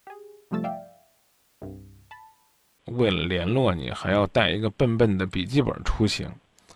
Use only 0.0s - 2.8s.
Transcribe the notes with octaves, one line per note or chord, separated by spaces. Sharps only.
G4 G#4
C2 G2 F3 A3 E6 A6
D5 E5 F5 G5
C2 G2
A5 B5